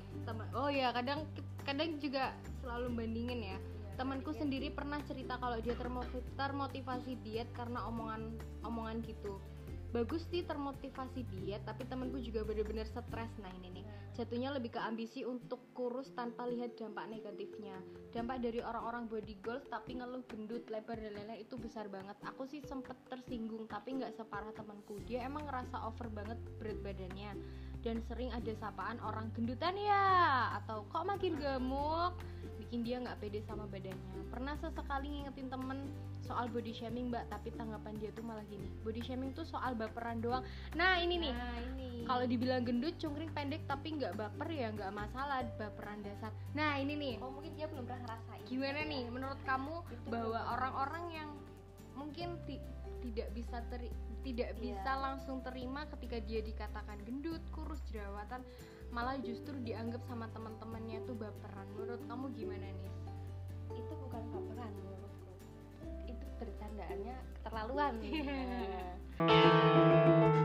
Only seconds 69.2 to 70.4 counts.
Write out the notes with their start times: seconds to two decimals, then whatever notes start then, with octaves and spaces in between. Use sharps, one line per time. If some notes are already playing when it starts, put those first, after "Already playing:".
Already playing: E3
69.29 D#3 A4
69.44 E3
69.61 A4
69.76 E4
69.91 E4
70.06 E4
70.22 A4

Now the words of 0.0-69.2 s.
Teman oh ya kadang kadang juga selalu bandingin ya. Temanku sendiri pernah cerita kalau dia termotiv- termotivasi diet karena omongan omongan gitu. Bagus sih termotivasi diet tapi temanku juga bener-bener stres. Nah ini nih jatuhnya lebih ke ambisi untuk kurus tanpa lihat dampak negatifnya. Dampak dari orang-orang body goals tapi ngeluh gendut lebar dan lain-lain itu besar banget. Aku sih sempet tersinggung tapi nggak separah temanku. Dia emang ngerasa over banget berat badannya dan sering ada sapaan orang gendutan ya. Atau kok makin gemuk bikin dia nggak pede sama badannya. Pernah sesekali ngingetin temen soal body shaming mbak. Tapi tanggapan dia tuh malah gini. Body shaming tuh soal baperan doang. Nah ini nih. Nah ini. Kalau dibilang gendut cungkring pendek tapi nggak baper ya nggak masalah. Baperan dasar. Nah ini nih. Oh mungkin dia belum pernah ngerasain. Gimana nih? Menurut kamu bahwa orang-orang yang mungkin ti- tidak bisa teri- tidak Iya. bisa langsung terima ketika dia dikatakan gendut kurus jerawatan malah justru dianggap sama teman-temannya tuh baperan menurut kamu gimana nih itu bukan baperan menurutku itu bercandaannya keterlaluan Nah,